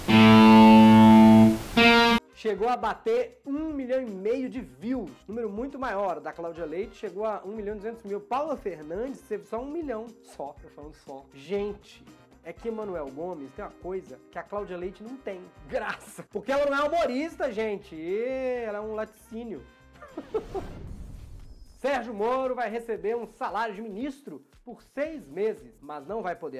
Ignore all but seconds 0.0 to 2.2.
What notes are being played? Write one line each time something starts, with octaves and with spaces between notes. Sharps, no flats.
A2
A#3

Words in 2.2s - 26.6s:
Chegou a bater um milhão e meio de views. Número muito maior. Da Cláudia Leite chegou a um milhão e duzentos mil. Paula Fernandes teve só um milhão. Só, eu falando só. Gente, é que Manuel Gomes tem uma coisa que a Cláudia Leite não tem. Graça. Porque ela não é humorista, gente. E ela é um laticínio. Sérgio Moro vai receber um salário de ministro por seis meses, mas não vai poder